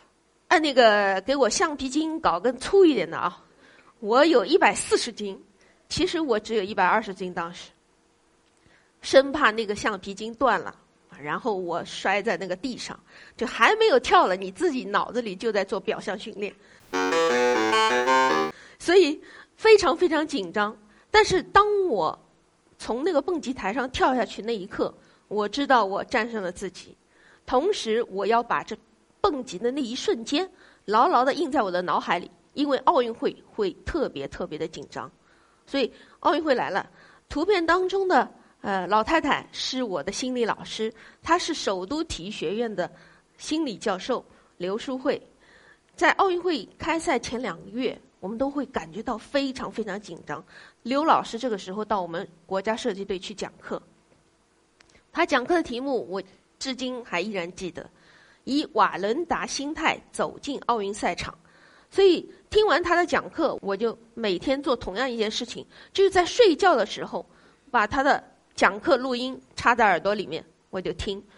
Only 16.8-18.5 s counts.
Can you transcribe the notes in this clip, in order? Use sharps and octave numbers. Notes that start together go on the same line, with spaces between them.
F#2
E3
B2
A2
A3
B2
C3
D#2